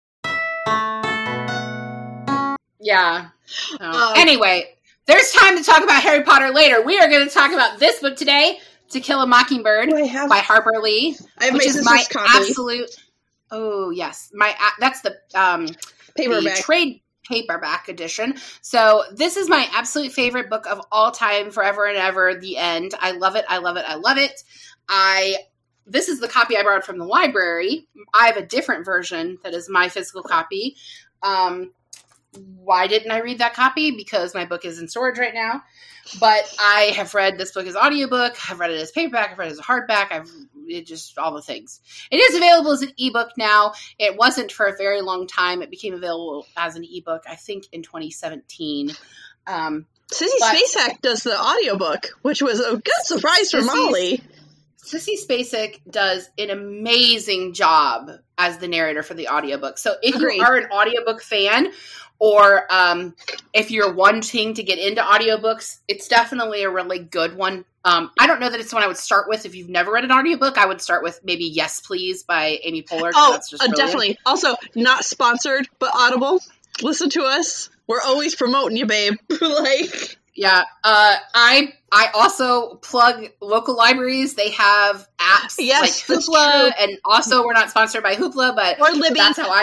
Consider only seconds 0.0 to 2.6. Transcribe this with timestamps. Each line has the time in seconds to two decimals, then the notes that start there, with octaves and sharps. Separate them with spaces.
0.24 E5
0.66 A3
1.03 A4
1.26 B2
1.48 F#5
2.27 C#4